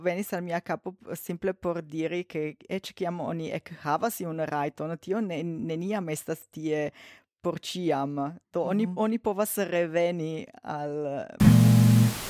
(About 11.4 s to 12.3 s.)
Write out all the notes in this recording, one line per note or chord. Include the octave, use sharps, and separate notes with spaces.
A#2 E3 G#3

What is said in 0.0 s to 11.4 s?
venis al mia capo simple por diri che ec ciam oni ec havas iun raiton, tio ne, neniam estas tie por ciam. to oni mm -hmm. oni povas reveni al